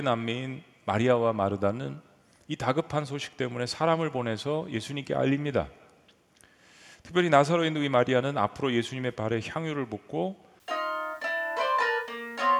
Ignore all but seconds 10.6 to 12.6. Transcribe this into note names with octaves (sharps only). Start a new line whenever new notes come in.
D#4 F4 F5
D4 E4
B4 C5 D5 C6
A#4 B4 A5
A#3
B3 C4 F4 C#5